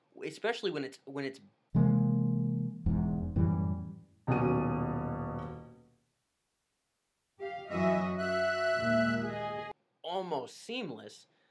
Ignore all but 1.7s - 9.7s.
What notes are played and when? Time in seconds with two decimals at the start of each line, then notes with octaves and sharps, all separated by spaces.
1.75 C3 E3 G#3 A#3
2.86 E1 E2 G#2
3.36 F#2 A2 E3 G3
4.27 D#1 B2 F#3 C#4 F#4 D#7
7.39 G4 F5
7.69 F#2 E3 F#4 D#5 E5
8.18 F#4 E5 F#6
8.78 D#2 A#2 G#3
9.24 G#4 D#5